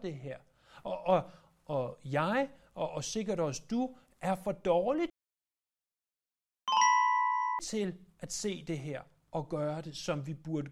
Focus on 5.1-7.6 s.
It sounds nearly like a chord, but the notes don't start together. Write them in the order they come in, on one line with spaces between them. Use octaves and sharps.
C6 A5 B5 B6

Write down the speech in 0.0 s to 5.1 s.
det her. Og, og, og jeg, og, og sikkert også du, er for dårlig